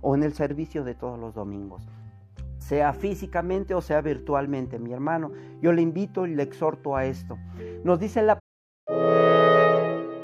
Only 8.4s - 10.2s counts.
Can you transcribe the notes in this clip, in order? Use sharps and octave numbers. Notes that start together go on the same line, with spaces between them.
C3 E3 G#4 A4 C#5 D#5